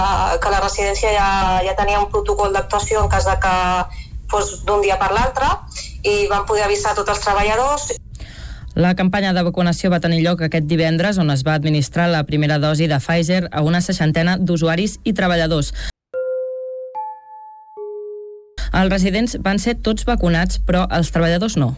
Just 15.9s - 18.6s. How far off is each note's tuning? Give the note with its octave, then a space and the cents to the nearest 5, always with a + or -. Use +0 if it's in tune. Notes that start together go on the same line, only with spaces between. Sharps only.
C5 -25
A5 -30
G#4 +5